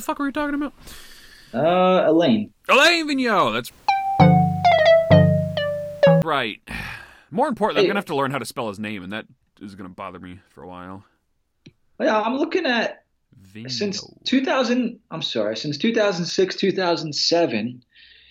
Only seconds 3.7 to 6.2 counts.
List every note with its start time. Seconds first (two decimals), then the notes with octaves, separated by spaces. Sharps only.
3.88 G5
4.19 G2 D3 F3 F#5
4.65 F5
4.72 E5
4.79 D#5
4.86 E5
5.11 G2 D3 F3 D#5
5.57 D5
6.03 E3 C#5